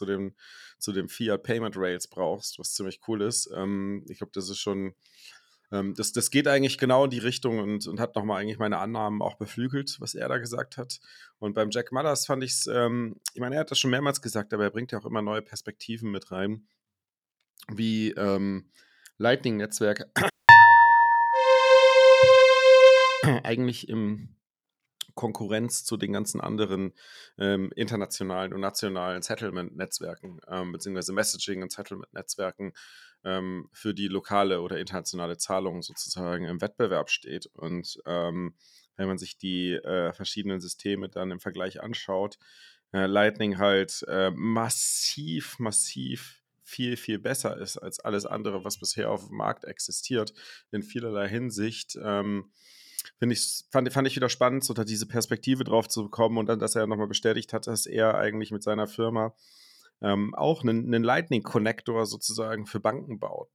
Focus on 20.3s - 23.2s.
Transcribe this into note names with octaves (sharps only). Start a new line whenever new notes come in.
A#5 A6
C5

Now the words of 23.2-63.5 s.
eigentlich im Konkurrenz zu den ganzen anderen ähm, internationalen und nationalen Settlement-Netzwerken, ähm, beziehungsweise Messaging- und Settlement-Netzwerken ähm, für die lokale oder internationale Zahlung sozusagen im Wettbewerb steht. Und ähm, wenn man sich die äh, verschiedenen Systeme dann im Vergleich anschaut, äh, Lightning halt äh, massiv, massiv viel, viel besser ist als alles andere, was bisher auf dem Markt existiert, in vielerlei Hinsicht. Ähm, ich, fand, fand ich wieder spannend, so da diese Perspektive drauf zu bekommen und dann, dass er nochmal bestätigt hat, dass er eigentlich mit seiner Firma ähm, auch einen, einen Lightning-Connector sozusagen für Banken baut.